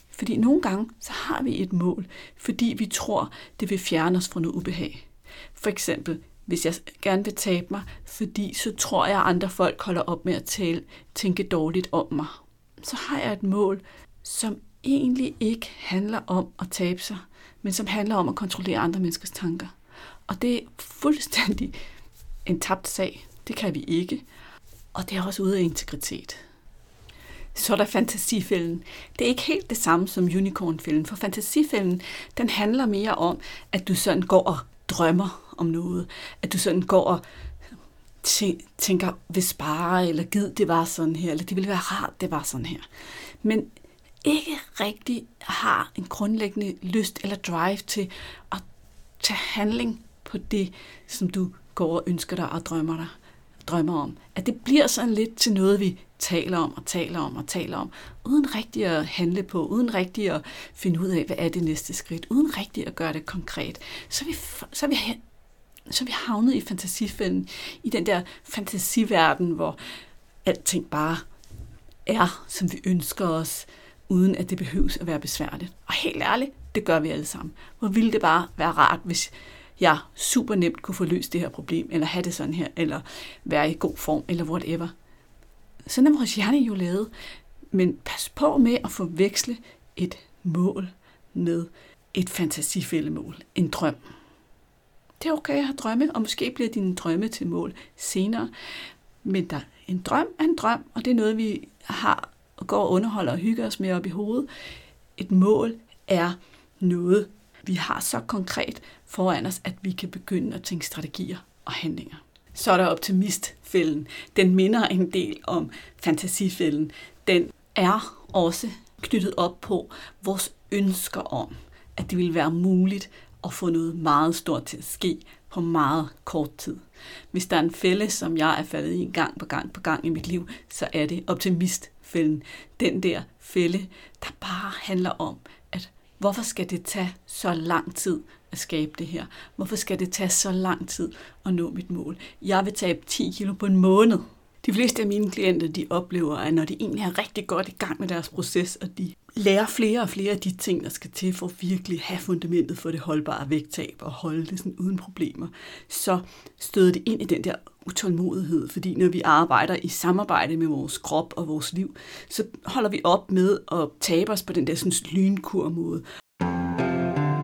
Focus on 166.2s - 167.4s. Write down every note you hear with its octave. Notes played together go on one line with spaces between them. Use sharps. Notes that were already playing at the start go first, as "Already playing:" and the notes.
F2
C3 F3
D3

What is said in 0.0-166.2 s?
Fordi nogle gange, så har vi et mål, fordi vi tror, det vil fjerne os fra noget ubehag. For eksempel, hvis jeg gerne vil tabe mig, fordi så tror jeg, at andre folk holder op med at tale, tænke dårligt om mig. Så har jeg et mål, som egentlig ikke handler om at tabe sig, men som handler om at kontrollere andre menneskers tanker. Og det er fuldstændig en tabt sag. Det kan vi ikke. Og det er også ude af integritet. Så er der fantasifælden. Det er ikke helt det samme som unicornfælden, for fantasifælden, den handler mere om, at du sådan går og drømmer om noget. At du sådan går og tænker, hvis bare, eller gid det var sådan her, eller det ville være rart, det var sådan her. Men ikke rigtig har en grundlæggende lyst eller drive til at tage handling på det, som du går og ønsker dig og drømmer dig drømmer om. At det bliver sådan lidt til noget, vi taler om og taler om og taler om, uden rigtig at handle på, uden rigtig at finde ud af, hvad er det næste skridt, uden rigtig at gøre det konkret. Så er vi, så er vi, så er vi havnet i fantasifælden, i den der fantasiverden, hvor alting bare er, som vi ønsker os, uden at det behøves at være besværligt. Og helt ærligt, det gør vi alle sammen. Hvor ville det bare være rart, hvis jeg super nemt kunne få løst det her problem, eller have det sådan her, eller være i god form, eller whatever. Sådan er vores hjerne jo lavet. Men pas på med at forveksle et mål med et fantasifældemål, en drøm. Det er okay at have drømme, og måske bliver dine drømme til mål senere. Men der, en drøm er en drøm, og det er noget, vi har og går og underholder og hygger os med op i hovedet. Et mål er noget, vi har så konkret foran os, at vi kan begynde at tænke strategier og handlinger. Så er der optimistfælden. Den minder en del om fantasifælden. Den er også knyttet op på vores ønsker om, at det vil være muligt at få noget meget stort til at ske på meget kort tid. Hvis der er en fælde, som jeg er faldet i gang på gang på gang i mit liv, så er det optimistfælden. Den der fælde, der bare handler om, Hvorfor skal det tage så lang tid at skabe det her? Hvorfor skal det tage så lang tid at nå mit mål? Jeg vil tabe 10 kilo på en måned. De fleste af mine klienter, de oplever, at når de egentlig er rigtig godt i gang med deres proces, og de lærer flere og flere af de ting, der skal til for at virkelig have fundamentet for det holdbare vægttab og holde det sådan uden problemer, så støder det ind i den der utålmodighed, fordi når vi arbejder i samarbejde med vores krop og vores liv, så holder vi op med at tabe os på den der sådan lynkur-måde,